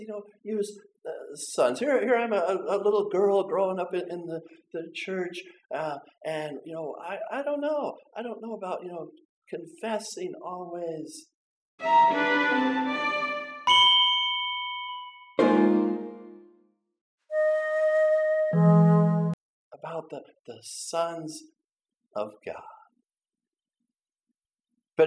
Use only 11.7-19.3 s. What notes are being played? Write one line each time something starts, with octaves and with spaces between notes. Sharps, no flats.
E5 A#5
D4 B4
C4 A5
D5
B5 C#7 F#7 G7
G#3 A#3 D#4 F4 A#4 C5
D#5
E3 G#3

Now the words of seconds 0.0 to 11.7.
you know, use sons? Here, here I'm a, a, little girl growing up in, in the, the church, uh, and, you know, I, I don't know. I don't know about, you know, confessing always